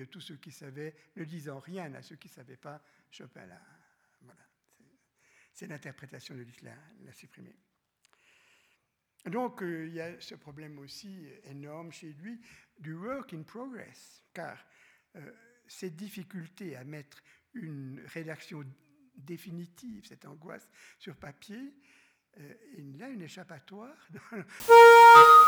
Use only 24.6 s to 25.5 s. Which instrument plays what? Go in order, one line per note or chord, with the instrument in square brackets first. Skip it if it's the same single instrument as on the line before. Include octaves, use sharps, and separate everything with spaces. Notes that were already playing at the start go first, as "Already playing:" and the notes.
[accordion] A#4
[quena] D#6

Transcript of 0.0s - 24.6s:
de tous ceux qui savaient, ne disant rien à ceux qui ne savaient pas, Chopin l'a. Voilà. C'est l'interprétation de Liszt l'a supprimé. Donc, il y a ce problème aussi énorme chez lui du work in progress, car cette difficulté à mettre une rédaction définitive, cette angoisse sur papier, euh, il a une échappatoire dans